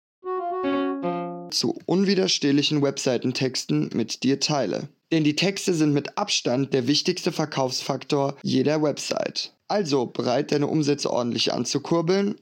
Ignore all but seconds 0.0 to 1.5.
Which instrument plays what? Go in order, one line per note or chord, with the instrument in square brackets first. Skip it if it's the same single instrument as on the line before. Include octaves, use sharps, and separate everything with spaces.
[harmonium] F#4
F4
F#4
[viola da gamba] C#4
F3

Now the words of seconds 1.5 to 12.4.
zu unwiderstehlichen Webseitentexten mit dir teile. Denn die Texte sind mit Abstand der wichtigste Verkaufsfaktor jeder Website. Also, bereit, deine Umsätze ordentlich anzukurbeln?